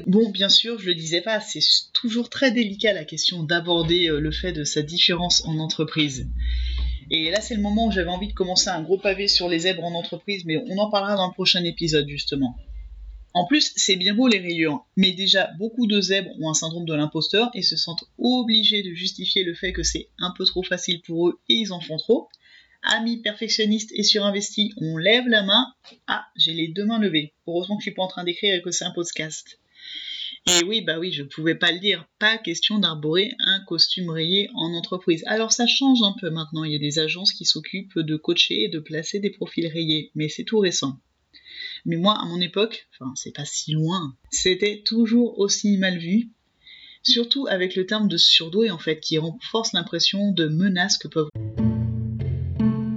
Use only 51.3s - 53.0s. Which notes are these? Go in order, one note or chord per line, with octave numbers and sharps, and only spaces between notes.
A2
F2 A#2 A3
F2 C3
C3 A3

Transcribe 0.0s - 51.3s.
Bon, bien sûr, je le disais pas, c'est toujours très délicat la question d'aborder euh, le fait de sa différence en entreprise. Et là, c'est le moment où j'avais envie de commencer un gros pavé sur les zèbres en entreprise, mais on en parlera dans le prochain épisode justement. En plus, c'est bien beau les rayures, mais déjà beaucoup de zèbres ont un syndrome de l'imposteur et se sentent obligés de justifier le fait que c'est un peu trop facile pour eux et ils en font trop amis perfectionnistes et surinvestis, on lève la main. Ah, j'ai les deux mains levées. Heureusement que je suis pas en train d'écrire et que c'est un podcast. Et oui, bah oui, je pouvais pas le dire. Pas question d'arborer un costume rayé en entreprise. Alors ça change un peu maintenant. Il y a des agences qui s'occupent de coacher et de placer des profils rayés. Mais c'est tout récent. Mais moi, à mon époque, enfin, c'est pas si loin, c'était toujours aussi mal vu surtout avec le terme de surdoué en fait, qui renforce l'impression de menace que peuvent